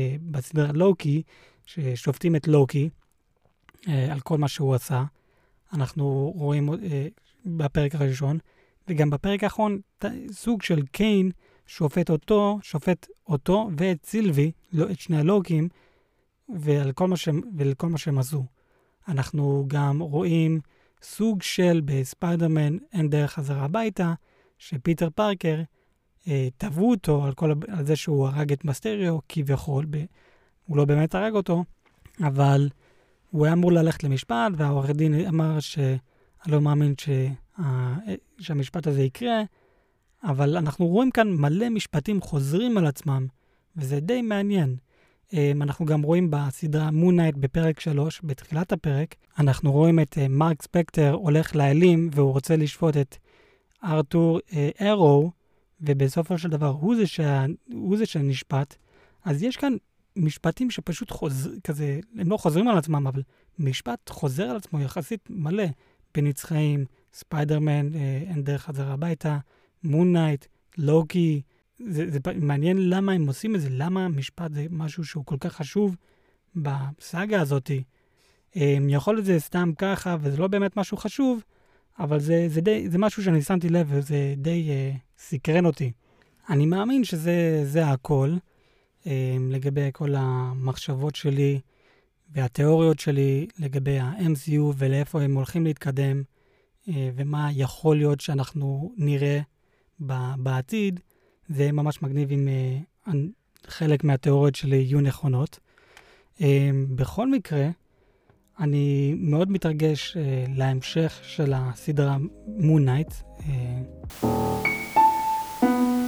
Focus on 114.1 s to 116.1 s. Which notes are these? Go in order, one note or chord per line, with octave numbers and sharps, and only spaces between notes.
D#1
C#7
A5
B3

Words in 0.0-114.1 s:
בסדרה לוקי, ששופטים את לוקי uh, על כל מה שהוא עשה. אנחנו רואים uh, בפרק הראשון, וגם בפרק האחרון סוג של קיין שופט אותו, שופט אותו ואת סילבי, לא, את שני הלוקים, ועל כל מה שהם, ולכל מה שהם עשו. אנחנו גם רואים סוג של בספיידרמן אין דרך חזרה הביתה, שפיטר פארקר אה, תבעו אותו על, כל, על זה שהוא הרג את מסטריו, כביכול, ב, הוא לא באמת הרג אותו, אבל הוא היה אמור ללכת למשפט, והעורך דין אמר שאני לא מאמין שה, שהמשפט הזה יקרה, אבל אנחנו רואים כאן מלא משפטים חוזרים על עצמם, וזה די מעניין. אמ, אנחנו גם רואים בסדרה מונייט בפרק 3, בתחילת הפרק, אנחנו רואים את אה, מרק ספקטר הולך לאלים והוא רוצה לשפוט את ארתור ארו, אה, ובסופו של דבר הוא זה, שה, הוא זה שנשפט. אז יש כאן משפטים שפשוט חוזרים, כזה, הם לא חוזרים על עצמם, אבל משפט חוזר על עצמו יחסית מלא. בנצחיים, ספיידרמן, אה, אין דרך חזרה הביתה, מונייט, לוקי, זה, זה מעניין למה הם עושים את זה, למה משפט זה משהו שהוא כל כך חשוב בסאגה הזאת. Um, יכול להיות זה סתם ככה, וזה לא באמת משהו חשוב, אבל זה, זה, די, זה משהו שאני שמתי לב וזה די uh, סקרן אותי. אני מאמין שזה הכל לגבי כל המחשבות שלי והתיאוריות שלי לגבי ה-MCU ולאיפה הם הולכים להתקדם, uh, ומה יכול להיות שאנחנו נראה בעתיד. זה ממש מגניב אם uh, חלק מהתיאוריות שלי יהיו נכונות. בכל מקרה, אני מאוד מתרגש להמשך של הסדרה מון נייט. אה,